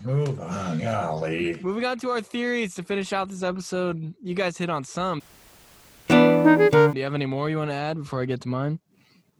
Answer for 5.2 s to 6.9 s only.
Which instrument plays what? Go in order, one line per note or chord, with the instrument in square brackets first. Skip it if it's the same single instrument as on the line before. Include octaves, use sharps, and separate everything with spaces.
[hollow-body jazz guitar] E3 B3 D4
[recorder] D#4
G#4
[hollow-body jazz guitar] D3 [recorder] A#4